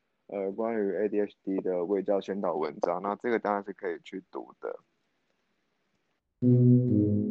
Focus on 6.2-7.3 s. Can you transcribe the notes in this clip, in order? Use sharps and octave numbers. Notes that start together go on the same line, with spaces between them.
B2
G#2